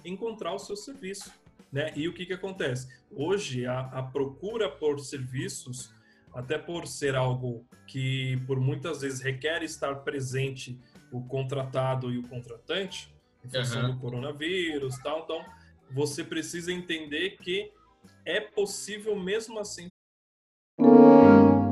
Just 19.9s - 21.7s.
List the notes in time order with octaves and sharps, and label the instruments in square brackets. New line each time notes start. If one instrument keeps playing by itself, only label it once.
[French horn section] D#3 A#3 C#4 [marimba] B3 A4
[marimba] G2 G#3 F6